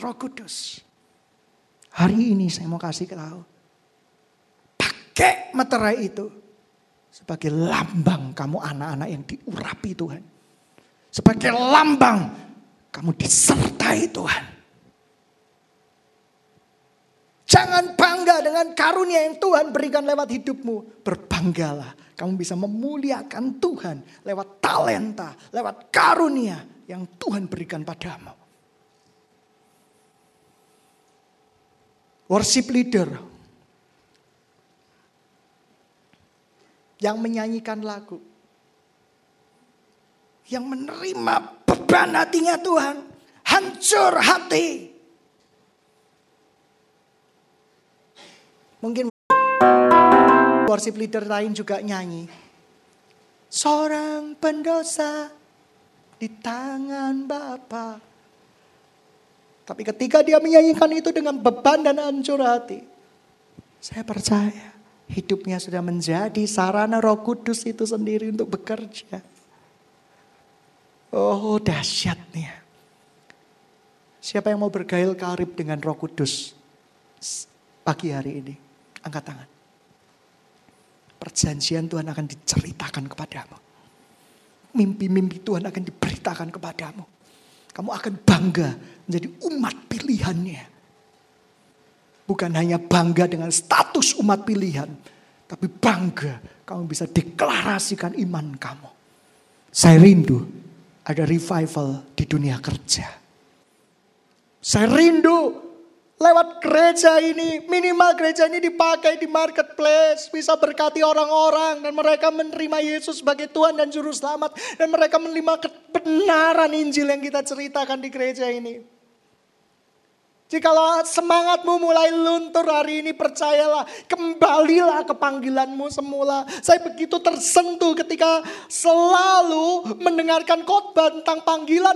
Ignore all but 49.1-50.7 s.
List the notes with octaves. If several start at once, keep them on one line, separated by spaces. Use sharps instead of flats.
C5
B2
E4
C3
C5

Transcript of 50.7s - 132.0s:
worship leader lain juga nyanyi. Seorang pendosa di tangan Bapa. Tapi ketika dia menyanyikan itu dengan beban dan hancur hati. Saya percaya hidupnya sudah menjadi sarana roh kudus itu sendiri untuk bekerja. Oh dahsyatnya. Siapa yang mau bergail karib dengan roh kudus pagi hari ini? Angkat tangan. Perjanjian Tuhan akan diceritakan kepadamu. Mimpi-mimpi Tuhan akan diberitakan kepadamu. Kamu akan bangga menjadi umat pilihannya. Bukan hanya bangga dengan status umat pilihan. Tapi bangga kamu bisa deklarasikan iman kamu. Saya rindu ada revival di dunia kerja saya rindu lewat gereja ini, minimal gereja ini dipakai di marketplace, bisa berkati orang-orang dan mereka menerima Yesus sebagai Tuhan dan Juru Selamat dan mereka menerima kebenaran Injil yang kita ceritakan di gereja ini. Jikalau semangatmu mulai luntur hari ini percayalah kembalilah ke panggilanmu semula. Saya begitu tersentuh ketika selalu mendengarkan khotbah tentang panggilan